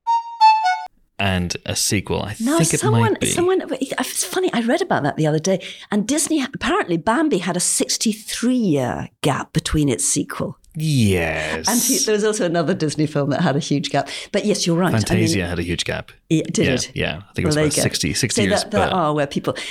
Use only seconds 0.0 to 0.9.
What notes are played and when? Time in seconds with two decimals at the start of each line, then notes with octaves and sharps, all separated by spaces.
0.07 A#5
0.40 A5
0.63 F#5